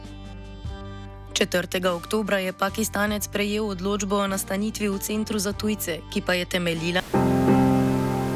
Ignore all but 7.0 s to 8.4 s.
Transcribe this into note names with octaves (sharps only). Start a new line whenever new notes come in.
F2 C3 G3 C4
C3 G3 C4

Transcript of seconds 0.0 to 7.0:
4. oktober je Pakistanec prejel odločbo o nastanitvi v centru za tujce, ki pa je temeljila